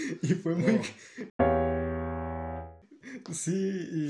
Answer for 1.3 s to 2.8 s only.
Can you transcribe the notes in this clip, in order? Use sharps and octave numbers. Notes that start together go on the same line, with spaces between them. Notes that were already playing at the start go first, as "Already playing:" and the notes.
E2 G4 C#5 F5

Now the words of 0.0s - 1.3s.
Y fue muy.